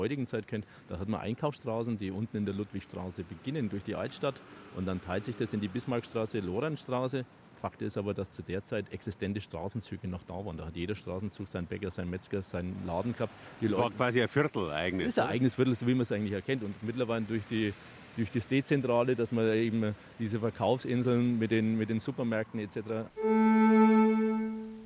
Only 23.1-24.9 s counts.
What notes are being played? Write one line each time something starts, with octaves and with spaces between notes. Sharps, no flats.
A3 A4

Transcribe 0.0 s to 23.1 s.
heutigen Zeit kennt, da hat man Einkaufsstraßen, die unten in der Ludwigstraße beginnen durch die Altstadt und dann teilt sich das in die Bismarckstraße, Lorenzstraße Fakt ist aber, dass zu der Zeit existente Straßenzüge noch da waren. Da hat jeder Straßenzug seinen Bäcker, seinen Metzger, seinen Laden gehabt. Die das war quasi ein Viertel eigentlich. Das ist ein eigenes Viertel, so wie man es eigentlich erkennt. Und mittlerweile durch die durch das Dezentrale, dass man eben diese Verkaufsinseln mit den, mit den Supermärkten etc.